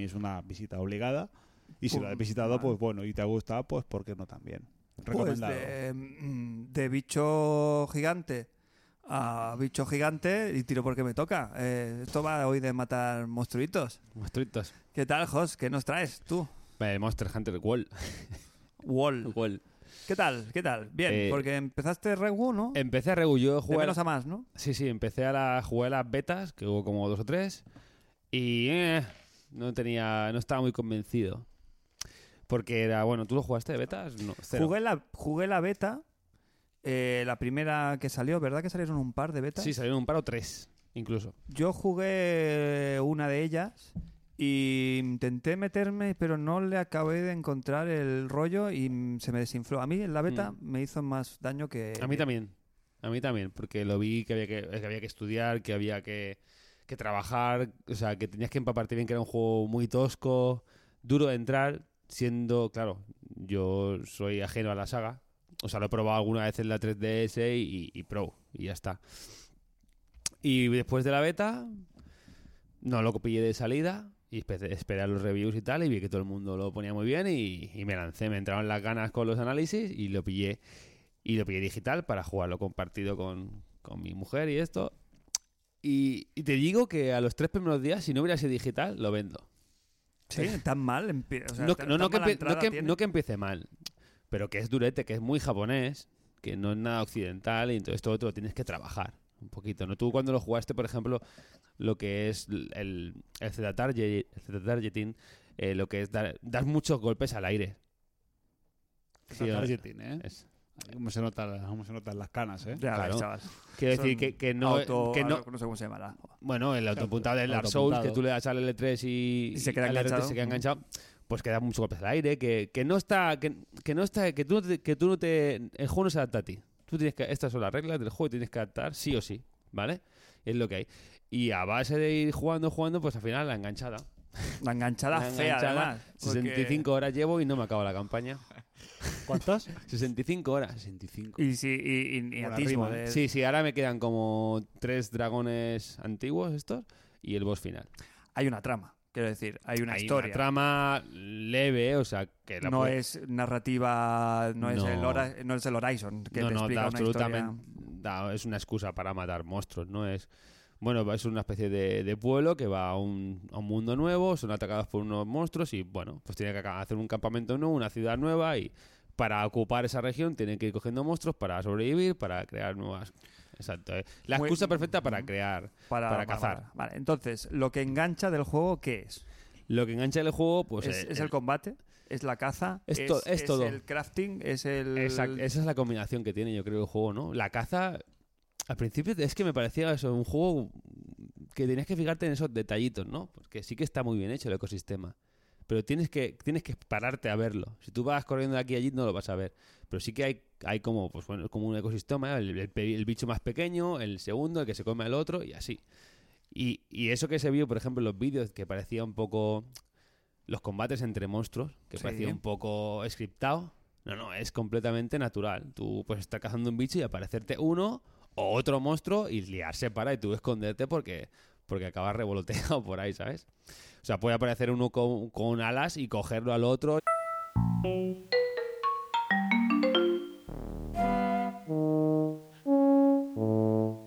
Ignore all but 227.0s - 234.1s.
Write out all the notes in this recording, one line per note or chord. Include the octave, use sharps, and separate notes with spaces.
E5
A#1
F#3
B4
A#4
C#6
A#5
G3
A#3
D4
C5
F4
D#1
G3 B3 F5
D#3
C#4
A2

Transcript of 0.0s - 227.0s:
es una visita obligada. Y si lo has visitado, pues bueno, y te ha gustado, pues ¿por qué no también? Pues de, mm, de bicho gigante a bicho gigante y tiro porque me toca. Eh, esto va hoy de matar monstruitos. Monstruitos. ¿Qué tal, Jos? ¿Qué nos traes tú? Eh, Monster Hunter Wall. Wall. Wall. ¿Qué tal? ¿Qué tal? Bien, Eh, porque empezaste Regu, ¿no? Empecé a Regu, yo de jugué... menos a más, ¿no? Sí, sí, empecé a la, jugué a las betas, que hubo como dos o tres, y eh, no tenía, no estaba muy convencido. Porque era, bueno, ¿tú lo jugaste de betas? No, cero. Jugué la, jugué la beta, eh, la primera que salió, ¿verdad que salieron un par de betas? Sí, salieron un par o tres, incluso. Yo jugué una de ellas y intenté meterme, pero no le acabé de encontrar el rollo y se me desinfló. A mí en la beta Mm. me hizo más daño que... A mí también. A mí también, porque lo vi que había que, que había que estudiar, que había que, que trabajar, o sea, que tenías que empaparte bien, que era un juego muy tosco, duro de entrar, siendo, claro, yo soy ajeno a la saga. O sea, lo he probado alguna vez en la 3DS y, y Pro, y ya está. Y después de la beta, no lo pillé de salida y espe- esperé a los reviews y tal y vi que todo el mundo lo ponía muy bien y, y me lancé, me entraron las ganas con los análisis y lo pillé y lo pillé digital para jugarlo compartido con, con mi mujer y esto. Y, y te digo que a los tres primeros días, si no hubiera sido digital, lo vendo. Sí, tan mal. empie- o sea, no, tan- no, no tan que, no no empiece mal, pero que es durete, que es muy japonés, que no es nada occidental y entonces todo te lo tienes que trabajar un poquito. ¿no? Tú cuando lo jugaste, por ejemplo, lo que es el, el Z-target- el Z-targeting, eh, lo que es dar, dar muchos golpes al aire. Sí, Targeting, ¿eh? es- ¿Cómo se, nota, cómo se notan las canas, ¿eh? Ya Claro. chaval. Quiero Son decir que, que no... auto- que no no sé cómo se llamará. bueno, el autopuntado del Dark. Souls, que tú le das al L3 y, Y se queda al R3 enganchado. se queda enganchado, pues que da muchos golpes al aire, que, que no está, que, que no está, que tú no te, que tú no te, el juego no se adapta a ti. Tú tienes que, estas son las reglas del juego y tienes que adaptar sí o sí, ¿vale? Es lo que hay. Y a base de ir jugando, jugando, pues al final la enganchada. La enganchada La fea, enganchada, además. porque- 65 horas llevo y no me acabo la campaña. ¿Cuántas? 65 horas. 65. Y, sí, y, y- y Buena atismo rima, ¿eh? de- Sí, sí, ahora me quedan como tres dragones antiguos estos y el boss final. Hay una trama, quiero decir, hay una Hay historia. una trama leve, o sea, que la no puede- es narrativa, no, Es el Hora- no es el Horizon que no, te no, explica da una absolutamente. historia. da- es una excusa para matar monstruos, no es. Bueno, es una especie de, de pueblo que va a un, a un mundo nuevo, son atacados por unos monstruos y, bueno, pues tiene que hacer un campamento nuevo, una ciudad nueva y para ocupar esa región tienen que ir cogiendo monstruos para sobrevivir, para crear nuevas. Exacto. eh. La excusa perfecta para crear, para, Para, cazar. Vale, vale. entonces, lo que engancha del juego, ¿qué es? Lo que engancha el juego, pues. ¿Es, eh, es el combate? ¿Es la caza? Es to- es todo. el crafting? ¿Es el...? Exacto, esa es la combinación que tiene, yo creo, el juego, ¿no? La caza, al principio es que me parecía eso, un juego que tenías que fijarte en esos detallitos, ¿no? Porque sí que está muy bien hecho el ecosistema. Pero tienes que, tienes que pararte a verlo. Si tú vas corriendo de aquí a allí, no lo vas a ver. Pero sí que hay, hay como, pues bueno, como un ecosistema, el, el pe- el bicho más pequeño, el segundo, el que se come al otro, y así. Y, y eso que se vio, por ejemplo, en los vídeos, que parecía un poco los combates entre monstruos, que Sí. parecía un poco scriptado. No, no, es completamente natural. Tú puedes estar cazando un bicho y aparecerte uno o otro monstruo y liarse para y tú esconderte porque, porque acabas revoloteado por ahí, ¿sabes? O sea, puede aparecer uno con, con alas y cogerlo al otro,